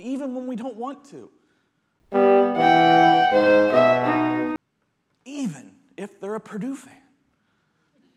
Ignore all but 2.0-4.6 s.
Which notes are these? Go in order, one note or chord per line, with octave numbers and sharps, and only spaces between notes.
G3 B3
E3 F#5 G5
G#2 C5
B2 E5
D#4